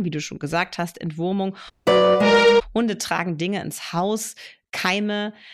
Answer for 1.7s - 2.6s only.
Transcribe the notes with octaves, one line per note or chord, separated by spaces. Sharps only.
F#3 B4 D5
G#3 A#4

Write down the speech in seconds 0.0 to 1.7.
wie du schon gesagt hast, Entwurmung.